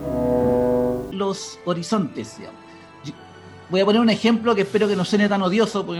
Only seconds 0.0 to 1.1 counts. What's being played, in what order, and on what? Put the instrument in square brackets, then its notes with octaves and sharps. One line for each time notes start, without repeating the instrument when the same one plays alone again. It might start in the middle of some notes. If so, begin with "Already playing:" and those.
Already playing: [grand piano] C#2 C#3 E3 G#3 D#4
[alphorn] B2
[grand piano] G1 G2 G3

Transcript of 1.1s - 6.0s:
los horizontes. voy a poner un ejemplo que espero que no suene tan odioso, porque